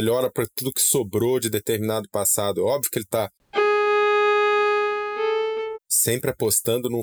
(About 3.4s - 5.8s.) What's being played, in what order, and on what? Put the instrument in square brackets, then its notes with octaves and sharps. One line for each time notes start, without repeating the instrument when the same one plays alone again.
[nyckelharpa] G#4
A4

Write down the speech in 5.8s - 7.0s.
sempre apostando num